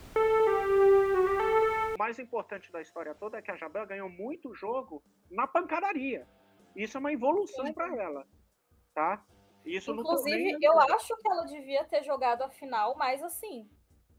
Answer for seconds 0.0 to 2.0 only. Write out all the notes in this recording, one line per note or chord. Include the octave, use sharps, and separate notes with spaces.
A4
A4
G4
F#4
G4
A4
A4